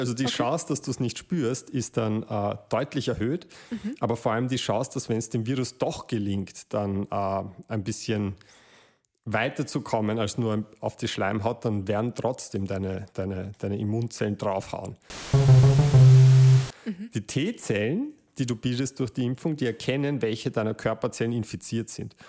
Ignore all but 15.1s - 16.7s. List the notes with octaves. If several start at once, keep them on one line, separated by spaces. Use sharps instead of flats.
C#3
C3
C#3
D3
C3